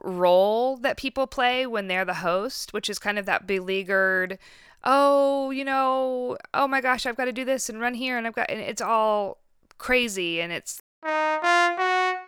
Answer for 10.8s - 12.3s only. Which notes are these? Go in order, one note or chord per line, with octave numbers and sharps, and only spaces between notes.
D#4
F4
F#4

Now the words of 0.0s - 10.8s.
role that people play when they're the host, which is kind of that beleaguered, oh, you know, oh my gosh, I've got to do this and run here, and I've got, and it's all crazy and it's